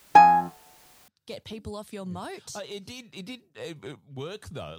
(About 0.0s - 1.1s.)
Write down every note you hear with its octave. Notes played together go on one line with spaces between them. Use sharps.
F2 G#5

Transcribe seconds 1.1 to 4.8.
get people off your moat. Uh, it did. It did uh, work though.